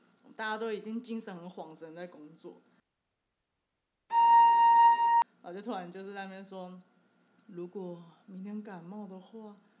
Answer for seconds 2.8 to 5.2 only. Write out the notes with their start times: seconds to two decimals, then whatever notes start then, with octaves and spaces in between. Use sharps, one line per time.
4.11 A#5
4.75 A#5